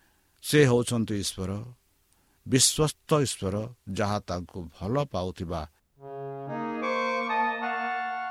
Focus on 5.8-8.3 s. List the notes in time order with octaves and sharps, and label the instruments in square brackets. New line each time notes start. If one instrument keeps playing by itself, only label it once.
[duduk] C#3
[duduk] A#3 [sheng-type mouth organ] D#4 [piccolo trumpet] G#4
[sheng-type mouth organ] C5 D6 [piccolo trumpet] C#6
[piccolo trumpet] D#5 [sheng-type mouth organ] A5 D#6
[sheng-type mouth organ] F5 F#5 C#6 [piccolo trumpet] A5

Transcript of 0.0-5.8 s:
ସେ ହେଉଛନ୍ତି ଈଶ୍ୱର। ବିଶ୍ୱସ୍ତ ଈଶ୍ୱର ଯାହା ତାଙ୍କୁ ଭଲ ପାଉଥିବା